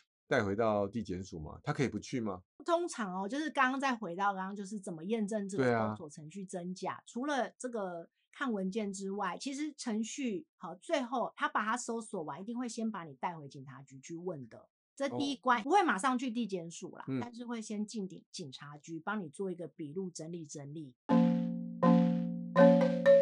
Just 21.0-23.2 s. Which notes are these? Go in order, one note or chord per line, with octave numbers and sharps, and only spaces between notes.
F3 A#3 C#4
F3 A#3 C#4
F3 A#3 C#4 C#5
C5
C#5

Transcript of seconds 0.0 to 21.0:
带回到地检署吗？他可以不去吗？通常哦，就是刚刚再回到刚刚，就是怎么验证这个搜索程序真假。除了这个看文件之外，其实程序好，最后他把它搜索完，一定会先把你带回警察局去问的。这第一哦关、不会马上去地检署啦，嗯但是会先进警警察局帮你做一个笔录整理整理。